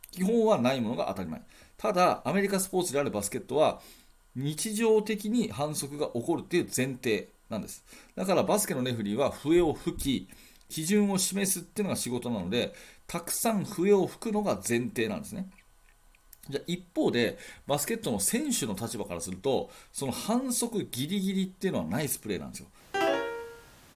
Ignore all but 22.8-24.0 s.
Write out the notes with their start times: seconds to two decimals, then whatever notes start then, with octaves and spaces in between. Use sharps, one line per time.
22.94 G4
23.01 E4
23.07 C#4
23.13 A#4